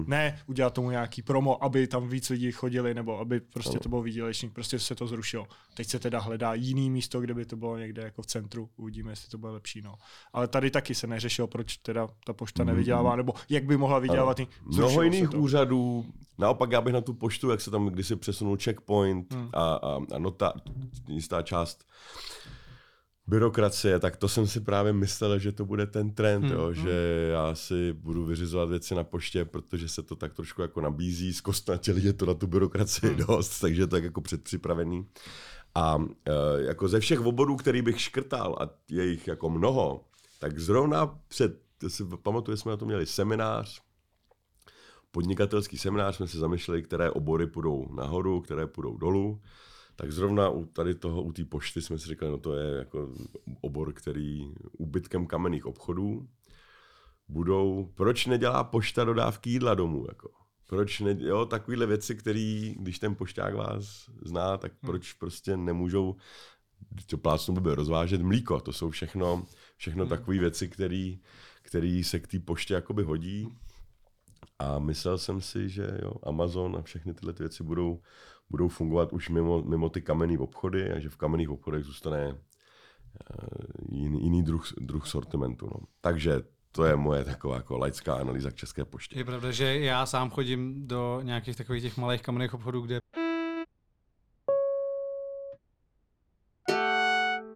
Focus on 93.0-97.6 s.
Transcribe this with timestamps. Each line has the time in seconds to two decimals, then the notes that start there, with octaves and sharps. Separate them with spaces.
93.15 E4
94.48 C#5
96.68 A3 G4 F#5